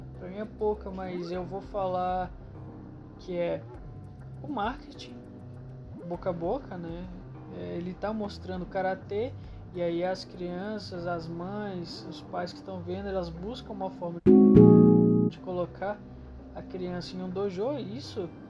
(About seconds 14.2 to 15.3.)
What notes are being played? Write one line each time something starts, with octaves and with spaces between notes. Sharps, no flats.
G#3 C4 D#4 F#4
A#2 F3 A#3 D#4 G#4